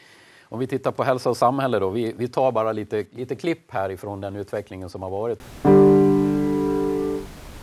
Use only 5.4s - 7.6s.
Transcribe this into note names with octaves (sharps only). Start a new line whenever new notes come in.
D3 G3